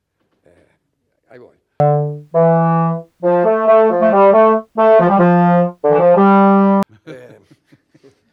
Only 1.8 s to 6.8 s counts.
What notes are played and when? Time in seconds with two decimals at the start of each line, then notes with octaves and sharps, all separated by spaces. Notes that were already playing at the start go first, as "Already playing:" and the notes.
Already playing: D3
2.34 E3
3.23 F3
3.45 A3
3.68 A3
3.90 F3
4.01 A3
4.12 G3
4.33 A3
4.78 A3
5.00 F3
5.09 G3
5.19 F3
5.83 D3
5.91 E3
5.99 F3
6.16 G3